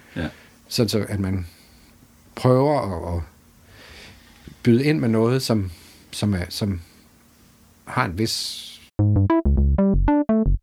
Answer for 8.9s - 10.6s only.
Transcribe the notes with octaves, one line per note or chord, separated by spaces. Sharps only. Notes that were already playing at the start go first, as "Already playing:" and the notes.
G#2
G2
E4
C#2
C#2
G3
F#1
D4
A3
F#1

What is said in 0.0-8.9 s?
Ja. Sådan så, at man prøver at, at byde ind med noget, som, som, er, som har en vis